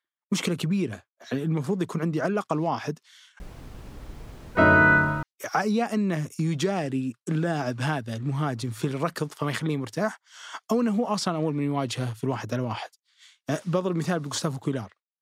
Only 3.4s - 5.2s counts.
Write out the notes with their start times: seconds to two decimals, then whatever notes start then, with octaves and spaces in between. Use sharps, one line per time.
4.57 F#2 A2 D3 D#4 B4 E5